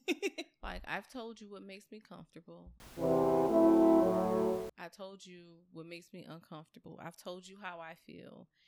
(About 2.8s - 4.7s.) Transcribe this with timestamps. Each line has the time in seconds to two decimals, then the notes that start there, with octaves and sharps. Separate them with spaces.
2.97 E2 C3 E3
3.48 F#3 A3 C4 E4
4.01 A2 F#3 A3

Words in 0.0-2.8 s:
Like I've told you what makes me comfortable.